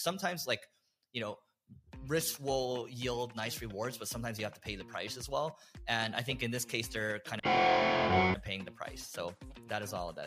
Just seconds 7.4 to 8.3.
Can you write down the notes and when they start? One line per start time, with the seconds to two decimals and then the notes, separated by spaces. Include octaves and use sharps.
7.45 A3 F4 C5 F#5 G5
8.09 F#2 F#4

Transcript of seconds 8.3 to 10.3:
of paying the price. So that is all that